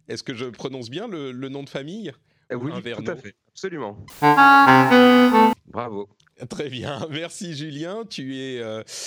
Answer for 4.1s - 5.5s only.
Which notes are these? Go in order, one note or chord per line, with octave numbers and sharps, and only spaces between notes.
D3
C#4
C3
B3
A3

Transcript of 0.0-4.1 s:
Est-ce que je prononce bien le nom de famille? Euh, oui, tout à fait, absolument.